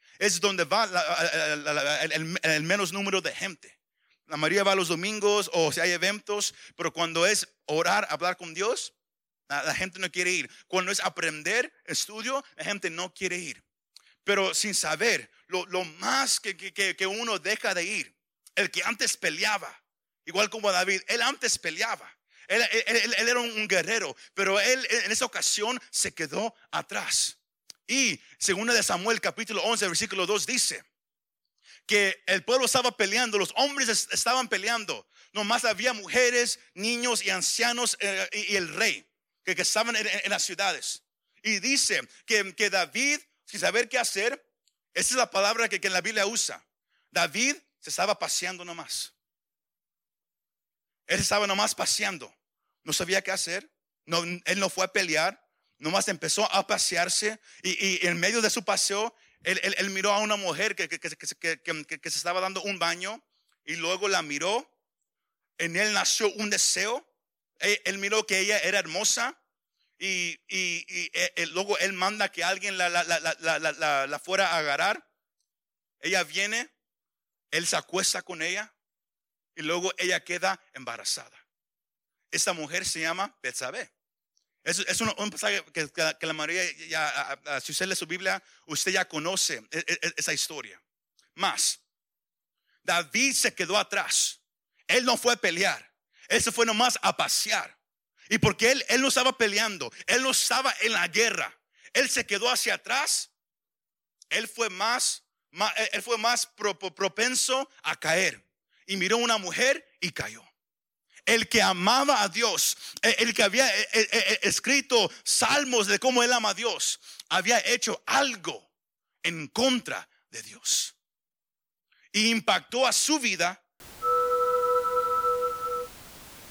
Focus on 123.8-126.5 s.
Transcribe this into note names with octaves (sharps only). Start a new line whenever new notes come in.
B4 E6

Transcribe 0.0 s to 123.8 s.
Es donde va el, menos número de gente. La mayoría va los domingos o si hay eventos, pero cuando es orar, hablar con Dios, la, gente no quiere ir. Cuando es aprender, estudio, la gente no quiere ir. Pero sin saber lo, más que, que uno deja de ir, el que antes peleaba, igual como David, él antes peleaba. Él, era un guerrero, pero él en esa ocasión se quedó atrás. Y según de Samuel capítulo 11, versículo 2 dice que el pueblo estaba peleando, los hombres estaban peleando. Nomás había mujeres, niños y ancianos eh, y, el rey que, estaban en, las ciudades. Y dice que, David sin saber qué hacer, esa es la palabra que, que en la Biblia usa. David se estaba paseando nomás. Él estaba nomás paseando. No sabía qué hacer. No, él no fue a pelear. Nomás empezó a pasearse. Y, en medio de su paseo, él, miró a una mujer que, se estaba dando un baño. Y luego la miró. En él nació un deseo. Él, miró que ella era hermosa. Y, y, eh, luego él manda que alguien la, la fuera a agarrar. Ella viene. Él se acuesta con ella y luego ella queda embarazada. Esta mujer se llama Betsabé. Es, es un, pasaje que, la mayoría, ya, si usted lee su Biblia, usted ya conoce e, e, e, esa historia. Más, David se quedó atrás. Él no fue a pelear. Él se fue nomás a pasear. Y porque él, él no estaba peleando, él no estaba en la guerra. Él se quedó hacia atrás. Él fue más, él fue más propenso a caer y miró una mujer y cayó. El que amaba a Dios, eh, el que había eh, eh, escrito salmos de cómo él ama a Dios, había hecho algo en contra de Dios. Y impactó a su vida,